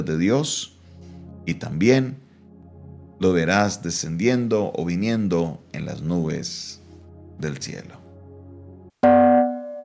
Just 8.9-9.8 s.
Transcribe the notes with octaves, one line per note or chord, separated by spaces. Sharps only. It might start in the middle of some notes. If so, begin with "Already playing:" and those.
B3 D5 F#5